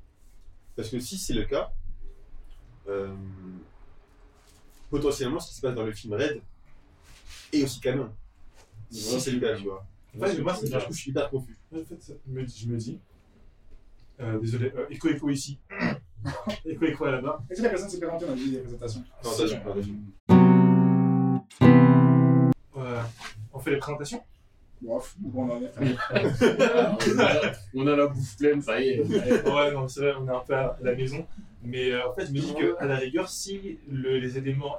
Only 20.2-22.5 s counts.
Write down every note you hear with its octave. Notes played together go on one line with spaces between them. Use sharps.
C3 F#3 B3
C3 E3 B3